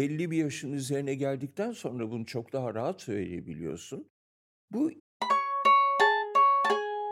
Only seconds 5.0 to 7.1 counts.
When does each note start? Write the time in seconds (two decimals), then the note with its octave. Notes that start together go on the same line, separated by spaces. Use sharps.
5.22 B5
5.30 C#5 C#6
5.65 C#5
6.00 G#4 A5
6.35 C#5
6.64 A5
6.70 G#4 G#5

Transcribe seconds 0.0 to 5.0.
belli bir yaşın üzerine geldikten sonra bunu çok daha rahat söyleyebiliyorsun. Bu